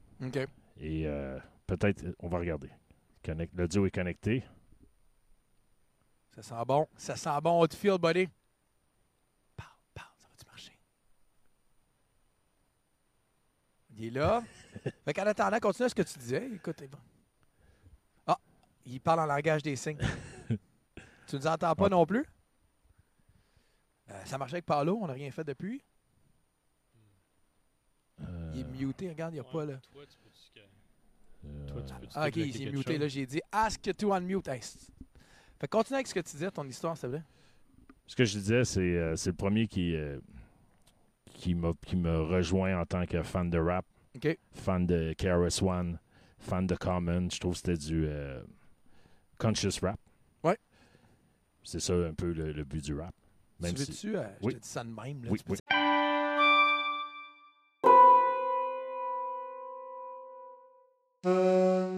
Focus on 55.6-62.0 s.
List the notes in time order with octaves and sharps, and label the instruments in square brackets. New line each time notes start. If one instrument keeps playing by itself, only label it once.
[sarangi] D4 [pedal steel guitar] G5 B5
[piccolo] D6
[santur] B4 C5
[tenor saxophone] F#3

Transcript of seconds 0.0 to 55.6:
OK. Et euh, peut-être, on va regarder. Connect- duo est connecté. Ça sent bon. Ça sent bon, Outfield, buddy. Parle, parle, ça va-tu marcher? Il est là. fait qu'en attendant, continue ce que tu disais. Écoute, bon. Ah, il parle en langage des signes. tu nous entends pas Ouais. non plus? Euh, ça marchait avec Paolo, on n'a rien fait depuis. Euh, Il est muté, regarde, il n'y a pas là. Toi, tu que- euh, toi, tu peux-tu Ah, ok, il est muté. chose? Là, j'ai dit Ask to unmute. Hey, c'est- fait que continue avec ce que tu disais, ton histoire, s'il te plaît. Ce que je disais, c'est euh, c'est le premier qui, euh, qui, m'a- qui me rejoint en tant que fan de rap, fan de KRS One, fan de Common. Je trouve que c'était du euh, conscious rap. Ouais. C'est ça un peu le, le but du rap. Même tu si- veux-tu, euh, Oui. je te dis ça de même, là, Oui, tu peux oui.